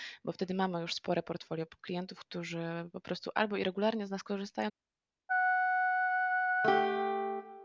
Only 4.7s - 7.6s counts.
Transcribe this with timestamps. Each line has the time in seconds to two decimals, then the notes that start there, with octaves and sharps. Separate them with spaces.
5.31 F#5
6.64 A3 G4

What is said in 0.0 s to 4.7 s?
bo wtedy mamy już spore portfolio klientów, którzy po prostu albo irregularnie z nas korzystają,